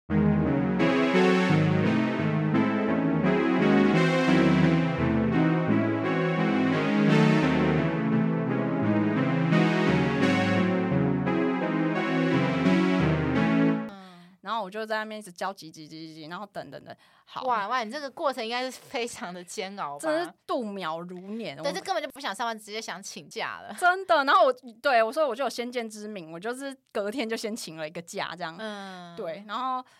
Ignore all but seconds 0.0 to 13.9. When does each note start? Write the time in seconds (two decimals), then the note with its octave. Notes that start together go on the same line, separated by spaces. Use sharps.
0.09 E2 D#3 G#3
0.43 D#2 C#3 F#3
0.79 E3 C4 E4 G#4 C#5
1.13 F#3 C4 F#4 A4 C#5
1.48 G#2 D#3 F#3
1.83 C3 E3 A3 D#4
2.18 G#2 D#3 A3
2.53 A2 G#3 C4 E4 A4
2.88 E2 D#3 A3 C#4
3.23 F#3 C4 E4 G#4
3.57 D#2 D#3 G#3 C#4 F#4
3.93 E3 C4 F#4 C5
4.27 E2 D#3 F#3 C4 E4
4.62 C#3 E3 C4
4.97 E2 C3 E3 A3
5.31 E3 C4 D#4 F#4
5.66 A2 E3 G#3 C#4 E4
6.01 E3 C4 F#4 C#5
6.36 G#2 E3 C4 F#4
6.71 D#3 G#3 C#4
7.07 D#3 F#3 A3 D#4 A4
7.41 D#2 D#3 F#3 A3 C4
7.76 C#3 E3 A3
8.11 C3 E3 A3
8.46 C3 E3 G#3 C#4
8.81 A2 E3 G#3 D#4
9.15 C#3 E3 C4
9.50 E3 G#3 D#4 F#4
9.85 D#2 C#3 F#3 C#4
10.20 G#2 F#3 C4 F#4 C#5
10.55 A2 F#3 C4
10.91 E2 C#3 F#3
11.24 F#3 C4 E4 G#4
11.60 E3 G#3 C4 D#4
11.94 E3 C4 F#4 C#5
12.30 F#2 C#3 E3 C4 E4
12.64 F#3 C#4 E4
12.99 E2 C3 D#3
13.34 E3 A3 C#4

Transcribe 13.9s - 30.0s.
嗯”然后我就在那边一直焦急急急急，然后等等等。好哇哇，你这个过程应该是非常的煎熬吧？真是度秒如年。但是根本就不想上班，直接想请假了。真的。然后我对我说：“我就有先见之明，我就是隔天就先请了一个假，这样。”嗯，对，然后。